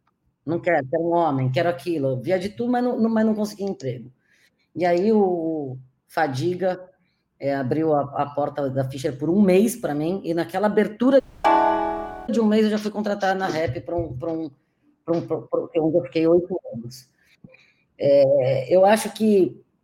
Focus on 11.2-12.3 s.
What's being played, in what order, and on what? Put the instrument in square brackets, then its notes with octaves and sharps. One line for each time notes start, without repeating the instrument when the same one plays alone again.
[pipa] G#3 D4 E4 F#4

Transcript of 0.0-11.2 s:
não quero, quero um homem, quero aquilo, via de tudo, mas não, não, mas não consegui emprego. E aí o Fadiga é, abriu a, a, porta da Fischer por um mês para mim, e naquela abertura